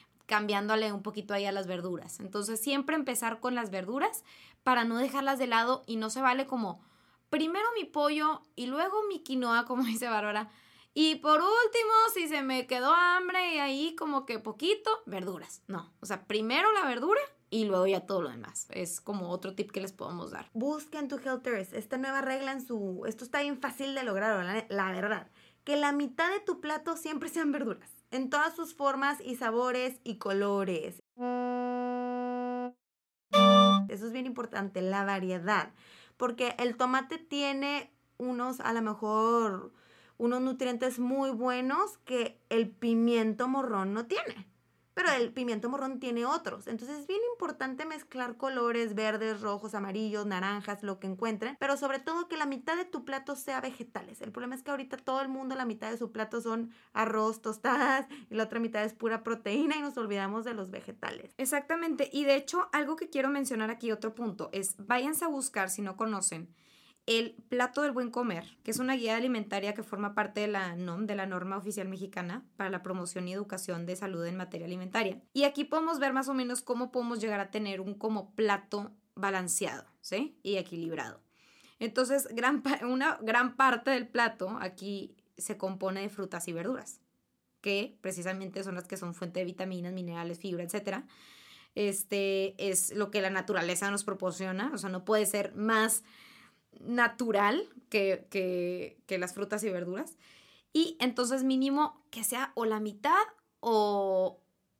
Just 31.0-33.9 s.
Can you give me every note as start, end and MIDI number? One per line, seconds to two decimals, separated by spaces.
31.19 32.66 59
33.34 33.85 55
33.34 33.70 58
33.34 33.66 74
33.34 33.75 86